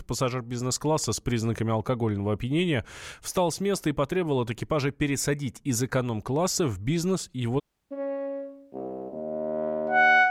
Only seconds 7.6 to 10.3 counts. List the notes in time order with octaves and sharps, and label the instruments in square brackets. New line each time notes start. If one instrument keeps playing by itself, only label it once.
[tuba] C#4
C2
D#2
[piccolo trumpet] F#5